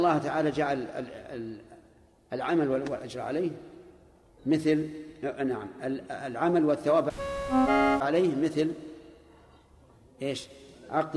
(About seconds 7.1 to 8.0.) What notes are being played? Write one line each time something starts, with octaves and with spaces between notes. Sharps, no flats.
C#5
C4
C#4 G#4 D#5 F5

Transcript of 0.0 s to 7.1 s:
الله تعالى جعل العمل والأجر عليه مثل نعم العمل والثواب